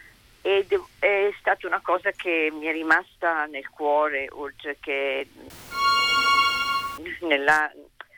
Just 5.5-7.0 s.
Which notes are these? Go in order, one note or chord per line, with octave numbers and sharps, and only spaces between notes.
C#6 F6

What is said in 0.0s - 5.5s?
ed è stata una cosa che mi è rimasta nel cuore oltre che